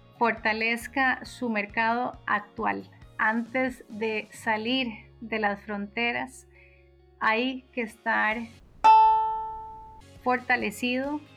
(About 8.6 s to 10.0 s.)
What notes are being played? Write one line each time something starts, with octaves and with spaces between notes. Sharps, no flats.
A4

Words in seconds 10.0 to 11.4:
fortalecido